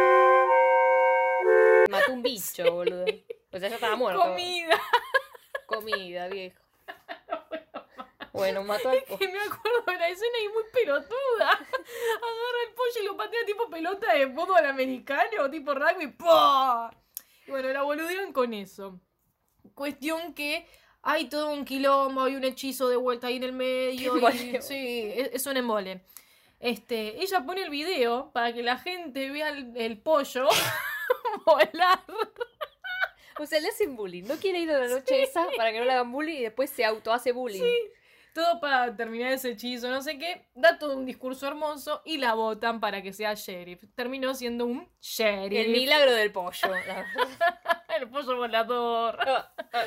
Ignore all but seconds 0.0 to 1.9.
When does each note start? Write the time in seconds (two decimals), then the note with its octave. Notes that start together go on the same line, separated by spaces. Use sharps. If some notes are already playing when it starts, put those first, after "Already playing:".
Already playing: F#4 C5 G5 C6
0.47 C5 F#5 A#5
1.41 F#4 A4 C5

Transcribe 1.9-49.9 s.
mató un bicho, boludo. O sea, ya estaba muerto. Comida. Comida, viejo. Bueno, mató al pollo. Que me acuerdo de la escena y muy pelotuda. Agarra el pollo y lo patea tipo pelota de fútbol americano, tipo rugby. ¡pah! Y bueno, la boludean con eso. Cuestión que hay todo un quilombo, hay un hechizo de vuelta ahí en el medio. Y- sí, es, es un embole. Este, ella pone el video para que la gente vea el, el pollo volar. O sea, le hacen bullying. No quiere ir a la noche esa para que no le hagan bullying y después se auto hace bullying. Todo para terminar ese hechizo, no sé qué. Da todo un discurso hermoso y la votan para que sea sheriff. Terminó siendo un sheriff. El milagro del pollo. la verdad. El pollo volador.